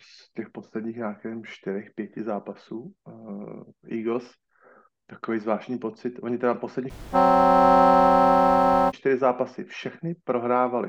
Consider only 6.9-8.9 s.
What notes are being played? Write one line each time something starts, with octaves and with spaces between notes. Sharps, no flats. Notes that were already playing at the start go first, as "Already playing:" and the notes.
F#3 C4